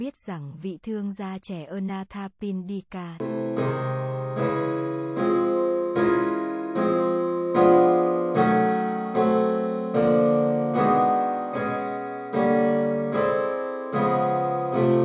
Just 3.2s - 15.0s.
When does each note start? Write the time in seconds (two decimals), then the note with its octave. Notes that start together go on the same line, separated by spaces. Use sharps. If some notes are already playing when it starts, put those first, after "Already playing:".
Already playing: C3 E3 A3
3.57 C3 D#3 G#3
4.36 C#3 E3 G#3
5.16 F3 G#3 C4
5.96 E3 G#3 C#4 F4 A#4
6.75 F3 G#3 C4
7.55 F3 G#3 B3 D4 F4
8.35 D#3 F#3 A3 C#4 F#4
9.14 F#3 A3 C4
9.94 D3 F3 A#3 D4
10.74 D#3 G#3 B3 D4 F#4
11.54 B2 G#3 C#4
12.33 D3 G3 A#3 C#4
13.12 G#3 C4 E4 A4 D5
13.93 C#3 F3 G#3 B3
14.72 C3 F3 A3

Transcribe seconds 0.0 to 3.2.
biết rằng vị thương gia trẻ Anathapindika